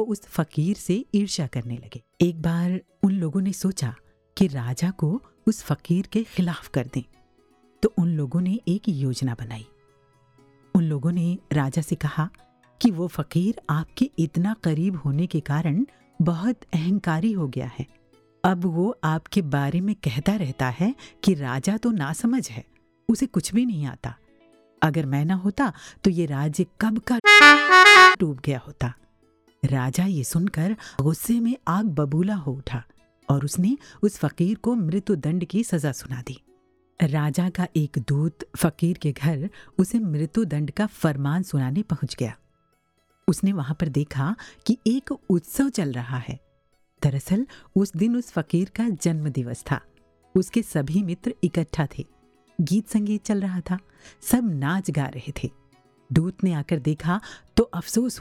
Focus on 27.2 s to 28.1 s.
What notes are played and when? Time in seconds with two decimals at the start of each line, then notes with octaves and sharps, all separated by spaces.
27.26 G#4
27.41 D4
27.70 F#4
27.85 G#4
27.96 F#4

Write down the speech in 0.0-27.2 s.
उस फकीर से ईर्ष्या करने लगे। एक बार उन लोगों ने सोचा कि राजा को उस फकीर के खिलाफ कर दें तो उन लोगों ने एक योजना बनाई। उन लोगों ने राजा से कहा कि वो फकीर आपके इतना करीब होने के कारण बहुत अहंकारी हो गया है। अब वो आपके बारे में कहता रहता है कि राजा तो नासमझ है, उसे कुछ भी नहीं आता। अगर मैं ना होता तो ये राज्य कब का